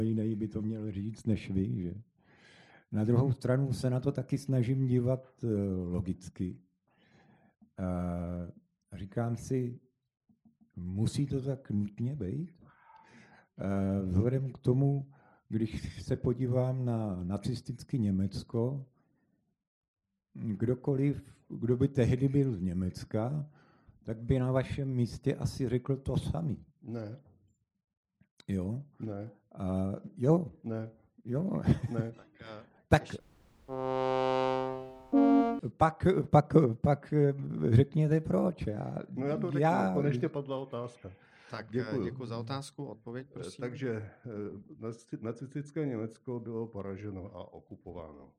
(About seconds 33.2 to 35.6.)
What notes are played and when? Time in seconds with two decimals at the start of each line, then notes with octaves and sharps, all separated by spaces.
33.70 C3
35.13 A#3 C#4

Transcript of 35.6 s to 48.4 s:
pak, pak, pak řekněte proč. Já, no já to řeknu, já... konečně padla otázka. Tak děkuji. děkuji za otázku, odpověď prosím. Takže eh, nacistické Německo bylo poraženo a okupováno.